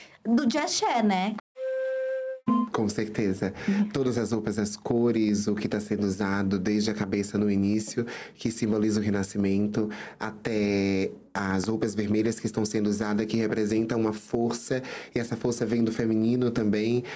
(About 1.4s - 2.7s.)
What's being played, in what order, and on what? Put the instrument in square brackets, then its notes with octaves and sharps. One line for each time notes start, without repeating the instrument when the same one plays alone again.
[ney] C5
[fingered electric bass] A3 B3 [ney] C6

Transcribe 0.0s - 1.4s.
do de axé, né?